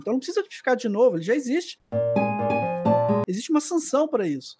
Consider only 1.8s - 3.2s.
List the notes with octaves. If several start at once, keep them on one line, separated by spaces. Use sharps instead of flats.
A#2
G#3 G#5
A#2
G#5
F3
A#2 A5
G#3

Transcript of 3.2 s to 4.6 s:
Existe uma sanção para isso.